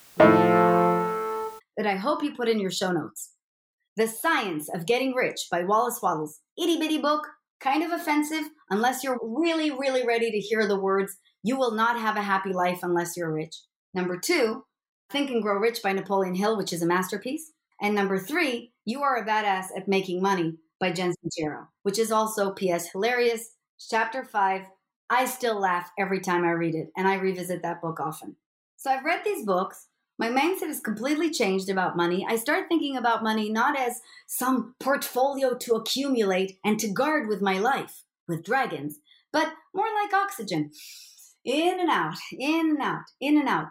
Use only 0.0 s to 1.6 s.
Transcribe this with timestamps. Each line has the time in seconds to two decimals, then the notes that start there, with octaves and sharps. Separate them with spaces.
0.20 A2 D#3 F3 A3 D#4 E4 A4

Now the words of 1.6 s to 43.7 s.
that I hope you put in your show notes. The Science of Getting Rich by Wallace Wattles. Itty bitty book, kind of offensive, unless you're really, really ready to hear the words, you will not have a happy life unless you're rich. Number two, Think and Grow Rich by Napoleon Hill, which is a masterpiece. And number three, You Are a Badass at Making Money by Jen Sincero, which is also P.S. hilarious. Chapter five, I still laugh every time I read it, and I revisit that book often. So I've read these books. My mindset has completely changed about money. I start thinking about money not as some portfolio to accumulate and to guard with my life, with dragons, but more like oxygen. In and out, in and out, in and out.